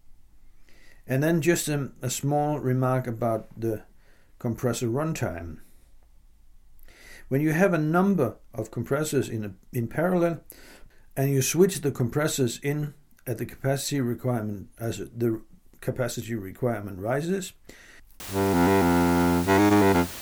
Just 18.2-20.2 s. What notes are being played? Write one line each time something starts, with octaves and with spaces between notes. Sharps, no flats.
G2
F2
G2
F2
G2
G#2
G#2
G2
F2